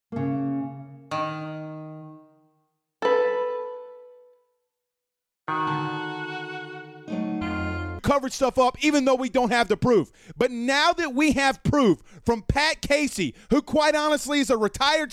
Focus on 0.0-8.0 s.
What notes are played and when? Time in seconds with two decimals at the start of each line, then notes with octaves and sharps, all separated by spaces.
0.12 C#3 A#3
1.11 D#3
3.02 A4 B4
5.48 D#3 F#4
5.67 D3 A5
7.08 F#3 A3 D#4
7.41 F2 F4